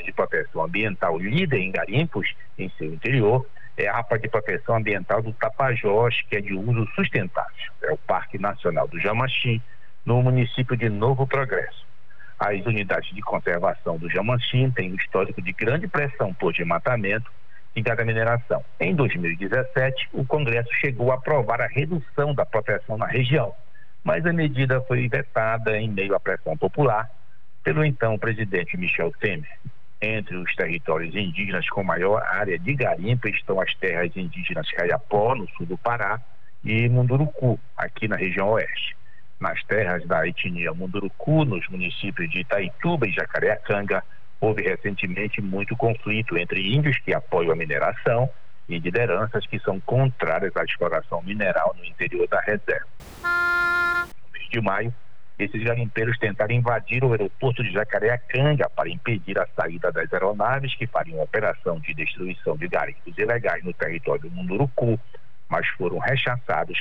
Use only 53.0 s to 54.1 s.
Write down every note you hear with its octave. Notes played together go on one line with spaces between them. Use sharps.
F4
F4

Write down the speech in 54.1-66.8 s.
No mês de maio, esses garimpeiros tentaram invadir o aeroporto de Jacareacanga para impedir a saída das aeronaves que fariam operação de destruição de garimpos ilegais no território do Munduruku, mas foram rechaçados